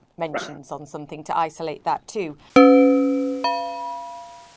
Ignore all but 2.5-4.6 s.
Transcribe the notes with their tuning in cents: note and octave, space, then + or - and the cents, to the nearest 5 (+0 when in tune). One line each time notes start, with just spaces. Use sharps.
C#4 +0 B4 +35
F5 -25 B5 -30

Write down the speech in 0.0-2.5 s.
mentions on something to isolate that too.